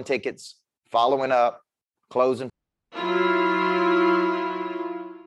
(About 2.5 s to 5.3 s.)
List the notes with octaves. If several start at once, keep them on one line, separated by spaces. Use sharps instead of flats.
F#3 E4 F4